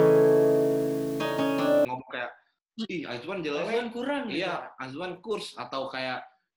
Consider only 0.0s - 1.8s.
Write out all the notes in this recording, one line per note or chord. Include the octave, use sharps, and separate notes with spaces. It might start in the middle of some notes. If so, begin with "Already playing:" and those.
Already playing: C#3 E3 A3 C#4 D#4
C#4 D#4
C#4 D#4
C4 D4